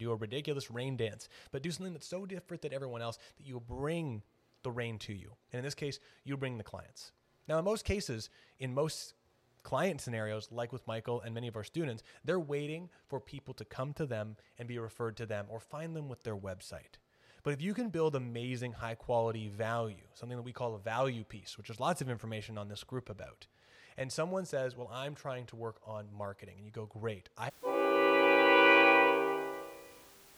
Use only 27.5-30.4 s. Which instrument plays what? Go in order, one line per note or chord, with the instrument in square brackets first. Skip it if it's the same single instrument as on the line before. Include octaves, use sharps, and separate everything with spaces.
[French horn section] D#3 C#4 E4 G4 B4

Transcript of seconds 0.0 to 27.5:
do a ridiculous rain dance, but do something that's so different than everyone else that you bring the rain to you. And in this case, you bring the clients. Now, in most cases, in most client scenarios, like with Michael and many of our students, they're waiting for people to come to them and be referred to them or find them with their website. But if you can build amazing, high quality value, something that we call a value piece, which there's lots of information on this group about, and someone says, Well, I'm trying to work on marketing, and you go, Great, I